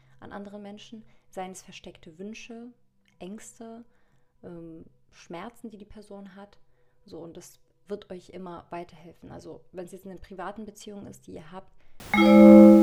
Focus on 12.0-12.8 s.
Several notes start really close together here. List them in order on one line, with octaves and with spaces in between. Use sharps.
G#3 E4 C5 D5